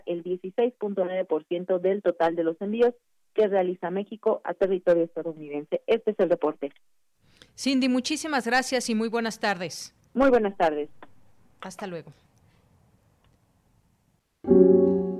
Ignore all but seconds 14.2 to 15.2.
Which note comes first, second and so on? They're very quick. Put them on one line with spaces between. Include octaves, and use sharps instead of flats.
G4 C#4 F#3